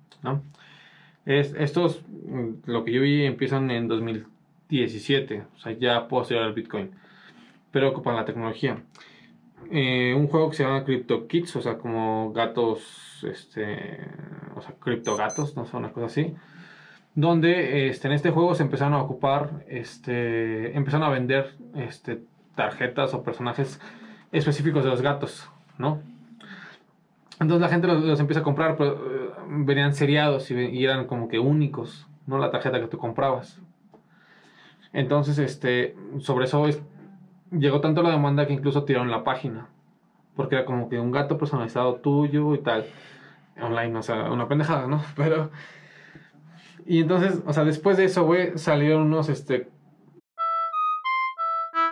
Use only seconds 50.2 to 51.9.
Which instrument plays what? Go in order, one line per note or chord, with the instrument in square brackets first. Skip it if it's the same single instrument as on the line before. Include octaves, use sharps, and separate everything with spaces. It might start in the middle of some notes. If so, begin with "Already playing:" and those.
[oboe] E5
D#6
C6
E5
E4